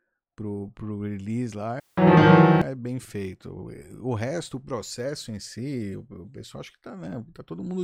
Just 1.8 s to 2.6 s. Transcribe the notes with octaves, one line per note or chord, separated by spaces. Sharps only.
E3 F#3
D#3 F3
D#3 F3
E3 F#3